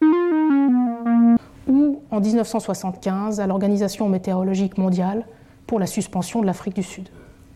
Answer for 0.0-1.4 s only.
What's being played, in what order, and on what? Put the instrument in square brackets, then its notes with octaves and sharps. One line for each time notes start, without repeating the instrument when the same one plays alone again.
[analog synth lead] D#4
F4
D#4
C#4
B3
A#3
A#3